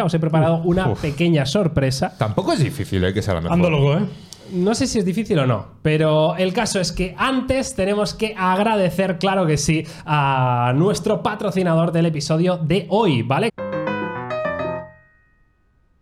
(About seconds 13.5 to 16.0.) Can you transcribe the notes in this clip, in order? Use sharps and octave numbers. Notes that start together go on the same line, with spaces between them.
G2 C5
D#3 C5
G#2 B4
F3
B2
D#5
F2 D5
C3 D#5
F3